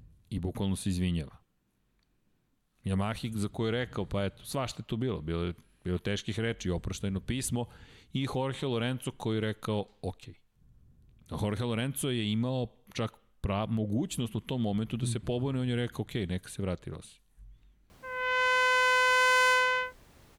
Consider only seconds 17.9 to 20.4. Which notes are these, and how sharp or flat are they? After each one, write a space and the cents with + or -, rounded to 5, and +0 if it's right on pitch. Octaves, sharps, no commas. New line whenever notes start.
B4 +45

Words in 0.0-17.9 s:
I bukvalno se izvinjava. Yamahi za koju je rekao, pa eto, svašta je tu bilo. Bilo je Bilo teških reči, oproštajno pismo i Jorge Lorenzo koji je rekao ok. Jorge Lorenzo je imao čak pra, mogućnost u tom momentu da se pobune, on je rekao ok, neka se vrati Rossi.